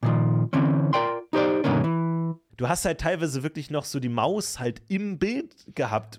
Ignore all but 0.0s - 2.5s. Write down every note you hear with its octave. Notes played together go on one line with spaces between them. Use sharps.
A#2 D#3 F3
D3 E3 C4 C#4
F4 A#4 D5 G5 C6
D#4 G4 C5 D5
G2 B2 D3 D#3 A#3 C#4
E3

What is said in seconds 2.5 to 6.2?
Du hast halt teilweise wirklich noch so die Maus halt im Bild gehabt.